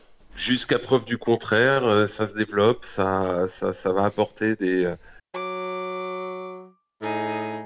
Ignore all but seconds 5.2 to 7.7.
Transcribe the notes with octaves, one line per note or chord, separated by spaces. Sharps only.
F#3 D6
A2 D#4 G#4